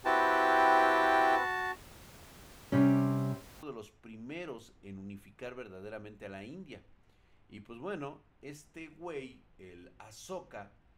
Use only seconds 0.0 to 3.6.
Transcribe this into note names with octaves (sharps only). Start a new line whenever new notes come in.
C4 E4 F#4 G4 B4 G5 A5
C3 G3 C#4